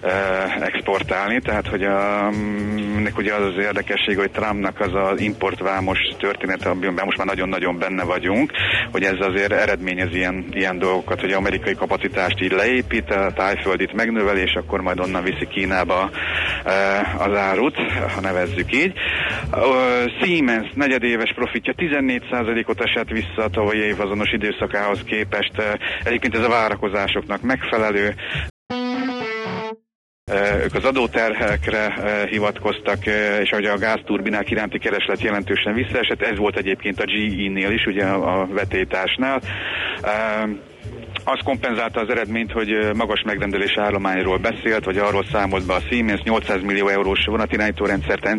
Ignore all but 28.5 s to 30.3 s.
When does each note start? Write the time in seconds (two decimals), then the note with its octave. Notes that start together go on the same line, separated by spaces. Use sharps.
28.70 B3
28.94 C4
29.08 B3
29.21 A3
29.45 F#3